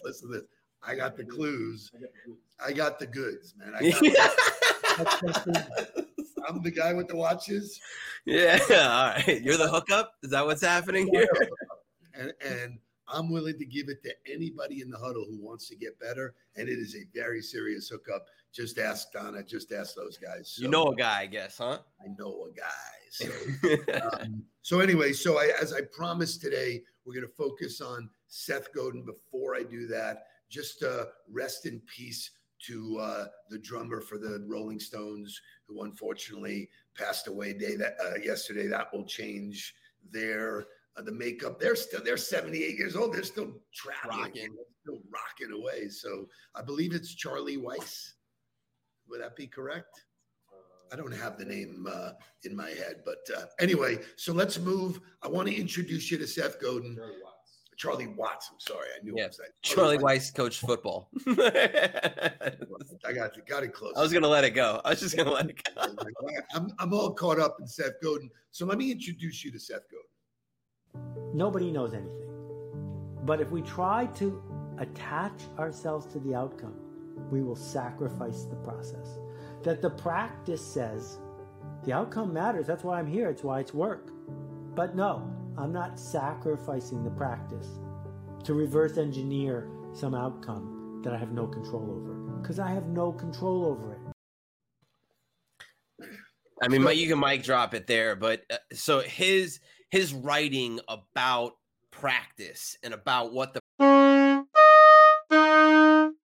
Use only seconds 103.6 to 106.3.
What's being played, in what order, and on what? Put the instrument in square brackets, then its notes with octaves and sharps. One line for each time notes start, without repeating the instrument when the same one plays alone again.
[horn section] C#4
D#5
D#4